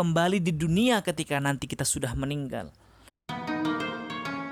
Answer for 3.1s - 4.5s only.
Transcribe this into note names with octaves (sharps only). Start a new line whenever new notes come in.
B3
D#4
A#3
C5
C#5
C#4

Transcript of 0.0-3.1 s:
kembali di dunia ketika nanti kita sudah meninggal.